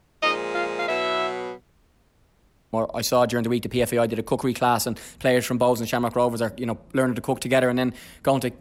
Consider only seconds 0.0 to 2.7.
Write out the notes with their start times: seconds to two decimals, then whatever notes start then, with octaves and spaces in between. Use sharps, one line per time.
0.22 A#2 F3 G#3 D#4 D#5
0.54 F4 F5
0.78 F5
0.87 B2 F#3 B3 E4 E5